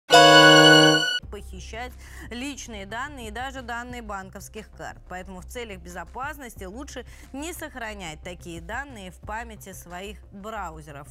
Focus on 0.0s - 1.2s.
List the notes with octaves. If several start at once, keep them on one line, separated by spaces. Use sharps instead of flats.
D#3 B4 C#5 F5 B5 F#6